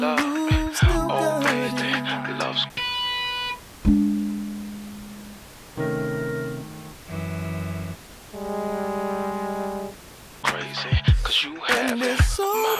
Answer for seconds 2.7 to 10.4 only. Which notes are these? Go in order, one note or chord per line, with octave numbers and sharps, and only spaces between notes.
B4
G#3 D4
C3 D#3 A3 C#4 A#4
F#2 E3
G3 G#3